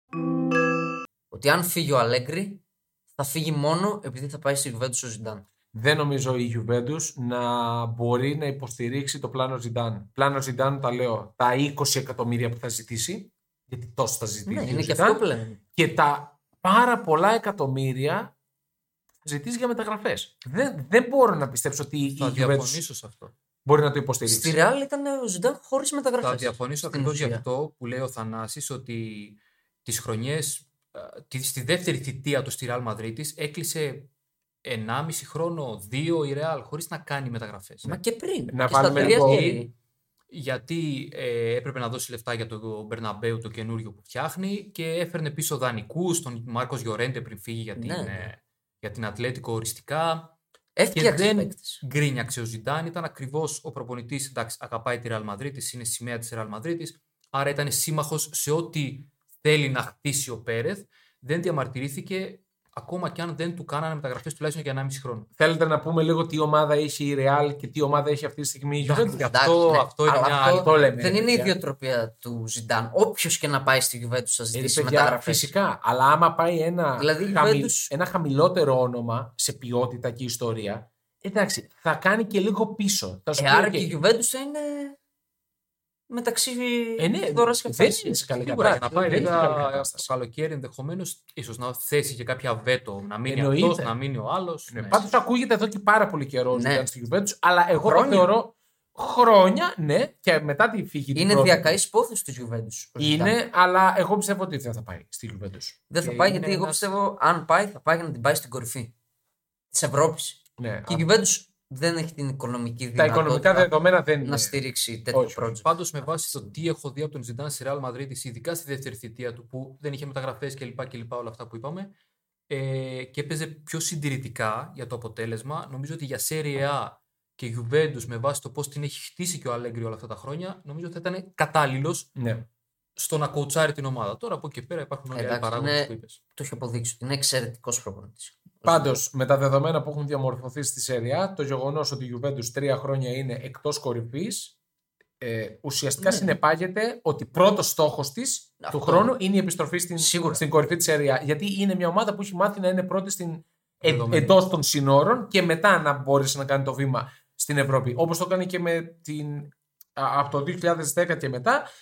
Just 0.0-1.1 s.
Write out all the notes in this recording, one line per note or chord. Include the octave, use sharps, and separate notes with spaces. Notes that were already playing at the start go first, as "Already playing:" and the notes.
E3 C4 E4
B4 D6 E6 G#6 E7